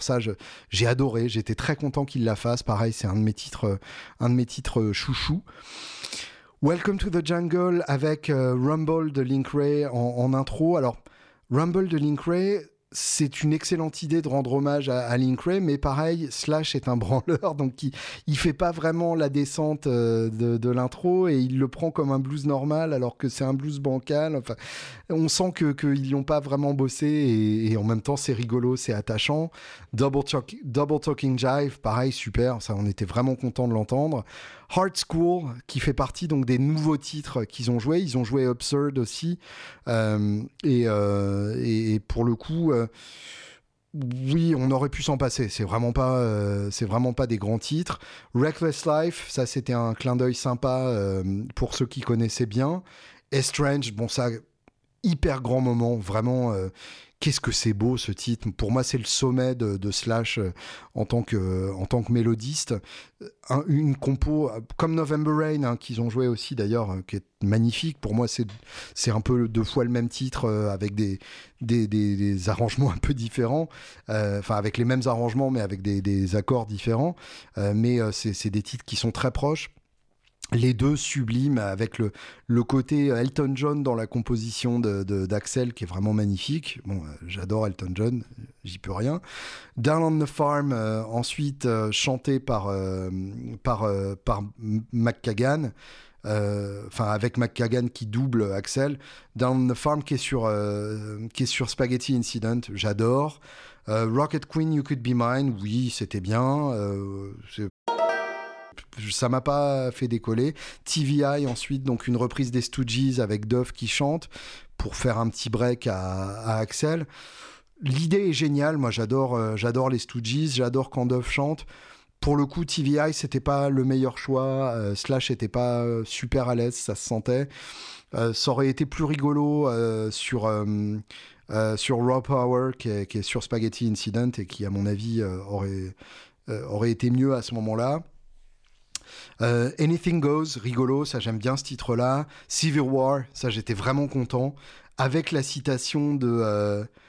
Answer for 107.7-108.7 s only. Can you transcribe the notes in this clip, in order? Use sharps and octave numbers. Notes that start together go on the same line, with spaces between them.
A#4
E5
G4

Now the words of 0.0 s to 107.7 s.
ça j'ai adoré. J'étais très content qu'il la fasse. Pareil c'est un de mes titres euh, un de mes titres chouchou Welcome to the Jungle avec Rumble de Link Ray en, en intro. Alors Rumble de Link Ray c'est une excellente idée de rendre hommage à, à Link Ray, mais pareil, Slash est un branleur, donc il, il fait pas vraiment la descente euh, de, l'intro et il le prend comme un blues normal alors que c'est un blues bancal. Enfin, on sent que qu'ils n'ont pas vraiment bossé et, en même temps c'est rigolo, c'est attachant. Double, talk, Double Talking Jive, pareil, super, ça on était vraiment content de l'entendre. Hard School, qui fait partie donc des nouveaux titres qu'ils ont joués, ils ont joué Absurd aussi, euh, et, euh, et, pour le coup oui, on aurait pu s'en passer. C'est vraiment pas, euh, c'est vraiment pas des grands titres. Reckless Life, ça c'était un clin d'œil sympa euh, pour ceux qui connaissaient bien. Estrange, bon ça, hyper grand moment, vraiment. Euh, qu'est-ce que c'est beau ce titre. Pour moi, c'est le sommet de, de Slash euh, en tant que en tant que mélodiste. Un, une compo euh, comme November Rain hein, qu'ils ont joué aussi d'ailleurs, euh, qui est magnifique. Pour moi, c'est un peu deux fois le même titre euh, avec des des, des des, arrangements un peu différents. Enfin, avec les mêmes arrangements, mais avec des, des accords différents. mais c'est c'est des titres qui sont très proches les deux sublimes avec le, le côté Elton John dans la composition de, d'Axel qui est vraiment magnifique. Bon, euh, j'adore Elton John, j'y peux rien. Down on the Farm, euh, ensuite euh, chanté par, euh, par, euh, par McKagan. Enfin, avec McKagan qui double Axel. Down the Farm qui est sur, qui est sur Spaghetti Incident, j'adore. Euh, Rocket Queen, You Could Be Mine, oui, c'était bien. Euh,